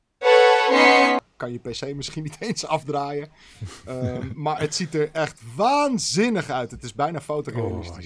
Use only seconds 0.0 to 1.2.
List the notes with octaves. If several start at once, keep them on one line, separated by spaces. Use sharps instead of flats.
A4 B4 C#5 F#5
B3 C#4 D#4 C6 B6 C#7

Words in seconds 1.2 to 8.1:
kan je PC misschien niet eens afdraaien. um, maar het ziet er echt waanzinnig uit. Het is bijna fotorealistisch.